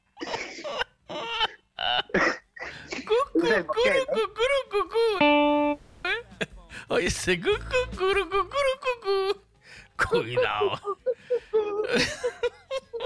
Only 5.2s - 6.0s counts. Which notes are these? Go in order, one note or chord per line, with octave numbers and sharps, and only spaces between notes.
D4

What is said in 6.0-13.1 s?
¿eh? Oye, ese cucu, curu, cucuru, cucú. Cuidado.